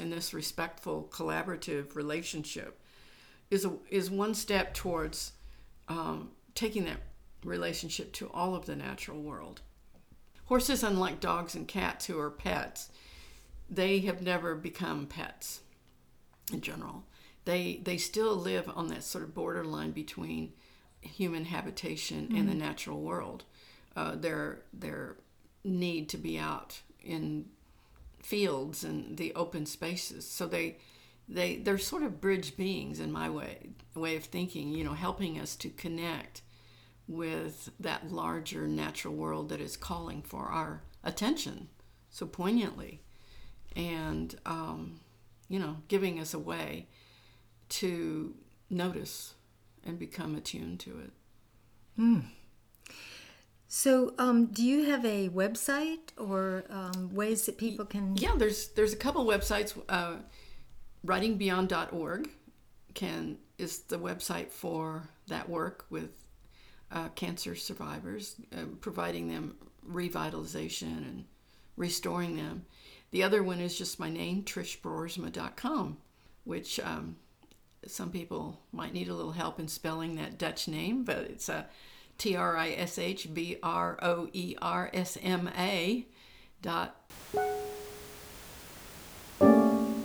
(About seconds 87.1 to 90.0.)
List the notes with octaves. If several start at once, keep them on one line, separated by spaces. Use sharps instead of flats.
G#4 F#5
A3 A#3 C#4 G4 D5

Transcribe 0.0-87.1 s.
in this respectful, collaborative relationship is, a, is one step towards um, taking that relationship to all of the natural world. Horses, unlike dogs and cats who are pets, they have never become pets in general. They they still live on that sort of borderline between human habitation and the natural world. Uh, their their need to be out in fields and the open spaces. So they they they're sort of bridge beings in my way way of thinking. You know, helping us to connect with that larger natural world that is calling for our attention so poignantly, and um, you know, giving us a way to notice and become attuned to it. So, um, do you have a website or um, ways that people can? Yeah, there's there's a couple websites. Uh, ridingbeyond.org can is the website for that work with uh, cancer survivors, uh, providing them revitalization and restoring them. The other one is just my name, trishbroersma.com, which um, some people might need a little help in spelling that Dutch name, but it's a T R I S H B R O E R S M A dot